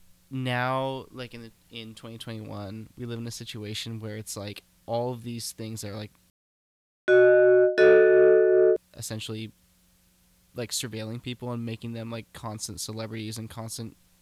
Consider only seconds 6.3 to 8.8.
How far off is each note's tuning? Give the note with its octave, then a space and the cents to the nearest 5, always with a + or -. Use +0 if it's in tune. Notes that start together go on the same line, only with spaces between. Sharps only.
F#4 +0 D#5 -25
F#4 +0 A4 +0 D#5 +0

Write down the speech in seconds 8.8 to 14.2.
essentially like surveilling people and making them like constant celebrities and constant